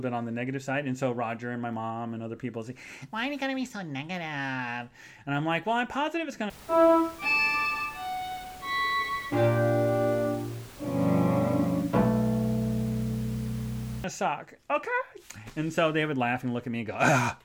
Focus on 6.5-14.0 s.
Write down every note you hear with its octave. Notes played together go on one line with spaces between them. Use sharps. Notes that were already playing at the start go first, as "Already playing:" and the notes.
E4
A5 D6
F#5
C#6 B6
A#2 A#3 D4 G4
D2 G2 B2 F3 C#4 D4
B1 B2 A3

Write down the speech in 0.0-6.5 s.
bit on the negative side. And so Roger and my mom and other people say, Why are you going to be so negative? And I'm like, Well, I'm positive it's going